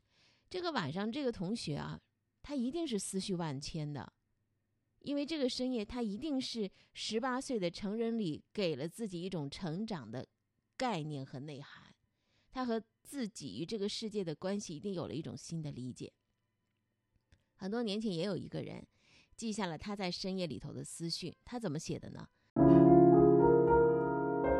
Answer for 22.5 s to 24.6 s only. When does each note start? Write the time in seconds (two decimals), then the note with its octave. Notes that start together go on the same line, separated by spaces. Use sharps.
22.56 C#3 F3 E4
22.85 F4
23.12 G#4
23.40 A#4
23.67 A#4
24.44 C5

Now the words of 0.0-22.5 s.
这个晚上，这个同学啊，他一定是思绪万千的。因为这个深夜，他一定是十八岁的成人礼给了自己一种成长的概念和内涵，他和自己与这个世界的关系一定有了一种新的理解。很多年前也有一个人记下了他在深夜里头的思绪，他怎么写的呢？